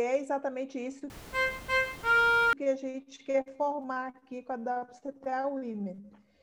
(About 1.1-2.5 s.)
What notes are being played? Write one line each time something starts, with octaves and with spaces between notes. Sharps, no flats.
C5
C5
A#4